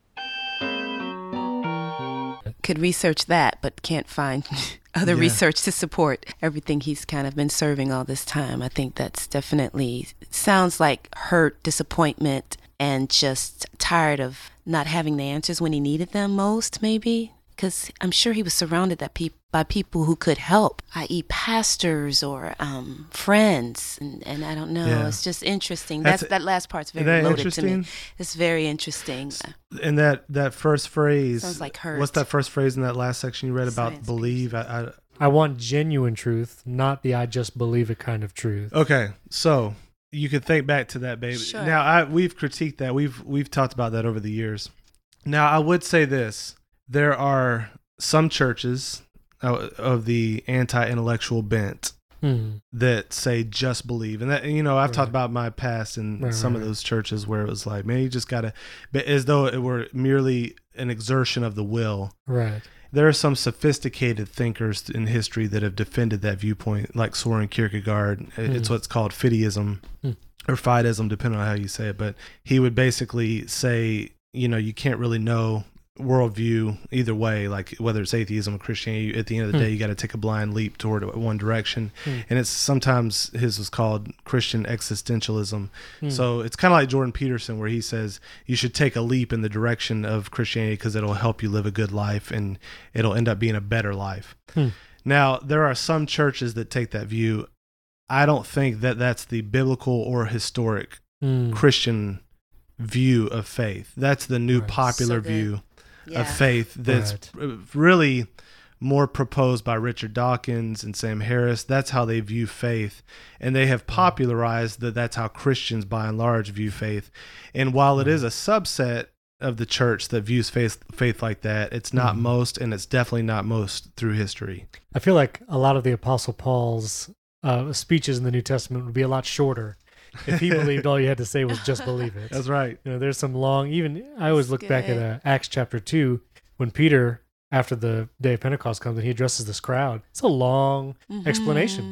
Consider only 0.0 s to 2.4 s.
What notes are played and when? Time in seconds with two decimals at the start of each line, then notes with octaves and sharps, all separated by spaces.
0.18 G5 G6 E7
0.61 G#3 A#3 C4 C#5 B5
1.00 F#3
1.33 B3 G4 D5 A#5
1.64 E3 A#4 G5 C#6
1.99 C3